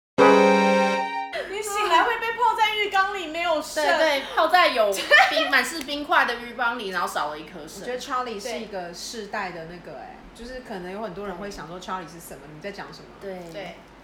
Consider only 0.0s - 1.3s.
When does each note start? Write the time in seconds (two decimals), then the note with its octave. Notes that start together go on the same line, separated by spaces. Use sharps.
0.18 G3 C#4 G#4 B4 C5 G5 A#5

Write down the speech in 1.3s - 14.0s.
你醒来会被泡在浴缸里，没有肾。对对，泡在有冰满是冰块的浴缸里，然后少了一颗我觉得肾。Charlie 是一个世代的那个哎、就是可能有很多人会想说 Charlie 是什么？你在讲什么？对对，